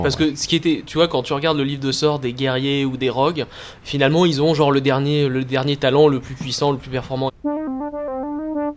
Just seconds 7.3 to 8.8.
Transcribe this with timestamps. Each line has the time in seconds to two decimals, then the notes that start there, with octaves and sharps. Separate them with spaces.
7.44 D4
7.57 D#4
7.67 C4
7.80 D4
7.92 D4
8.08 C4
8.23 D4
8.39 D#4
8.55 D4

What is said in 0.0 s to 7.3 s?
parce que ce qui était, tu vois, quand tu regardes le livre de sorts des guerriers ou des rogues, finalement ils ont genre le dernier, le dernier talent le plus puissant, le plus performant.